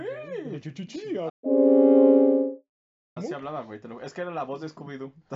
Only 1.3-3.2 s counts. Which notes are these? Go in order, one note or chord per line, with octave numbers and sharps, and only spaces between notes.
C4 C#4 G4 G#4 C5 D5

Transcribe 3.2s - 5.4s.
Así hablaba, güey. lo- Es que era la voz de Scooby-Doo.